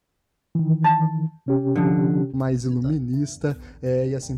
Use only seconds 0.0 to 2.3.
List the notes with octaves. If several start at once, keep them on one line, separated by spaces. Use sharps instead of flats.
D#3 E3
A5
C3 C#4 G4
D3 F3